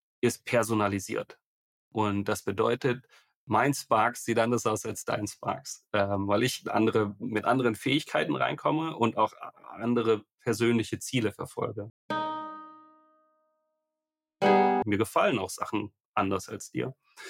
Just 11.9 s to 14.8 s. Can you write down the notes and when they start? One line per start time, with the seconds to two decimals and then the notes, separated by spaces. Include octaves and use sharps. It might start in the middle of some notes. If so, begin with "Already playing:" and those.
12.10 D#4
14.42 G3 B3 D#4 G#4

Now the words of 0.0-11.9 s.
ist personalisiert. Und das bedeutet, mein Sparks sieht anders aus als dein Sparks, ähm, weil ich andere, mit anderen Fähigkeiten reinkomme und auch andere persönliche Ziele verfolge.